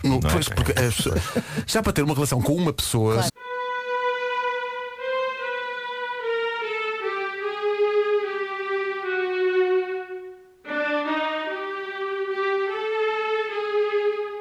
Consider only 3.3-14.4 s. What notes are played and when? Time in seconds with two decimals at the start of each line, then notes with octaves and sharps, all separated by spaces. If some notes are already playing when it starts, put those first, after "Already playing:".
3.40 B4
5.01 C5
5.41 B4
6.22 A#4
6.63 A4
7.03 G4
7.44 G#4
8.25 G4
9.05 F#4
10.67 D4
11.07 D#4
11.48 G4
12.29 G4
12.69 A4
13.50 G#4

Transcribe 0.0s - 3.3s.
No- não é? pois, porque as pessoas- já para ter uma relação com uma pessoa Claro.